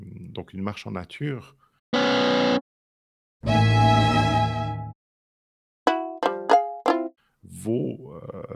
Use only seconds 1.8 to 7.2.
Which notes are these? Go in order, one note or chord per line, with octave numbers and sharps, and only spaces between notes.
B3 C#4
A1 D#2 D#3 E5 G#5
E4 F#4
F3 G3
G#4 A#4 F5
C4 E4 F4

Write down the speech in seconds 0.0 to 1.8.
donc une marche en nature